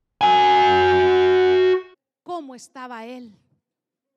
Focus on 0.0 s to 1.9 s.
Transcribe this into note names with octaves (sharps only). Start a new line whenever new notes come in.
F#4 G#5